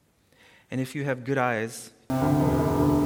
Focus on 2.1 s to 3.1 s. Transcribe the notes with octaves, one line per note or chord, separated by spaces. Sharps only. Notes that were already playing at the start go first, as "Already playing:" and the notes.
Already playing: C3
D2
E1
E1
D2